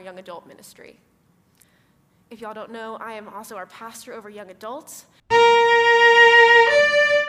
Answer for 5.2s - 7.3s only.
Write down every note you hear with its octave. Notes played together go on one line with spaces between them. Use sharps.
A#4
D5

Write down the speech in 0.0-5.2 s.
young adult ministry. If y'all don't know, I am also our pastor over young adults,